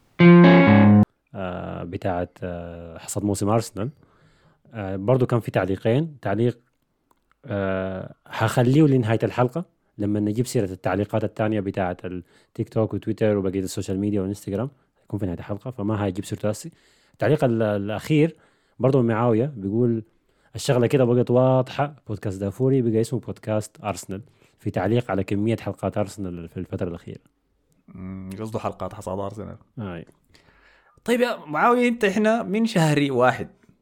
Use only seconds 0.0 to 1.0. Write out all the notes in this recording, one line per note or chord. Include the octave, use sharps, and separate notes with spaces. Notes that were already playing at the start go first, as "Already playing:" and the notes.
F3
C#4
G#2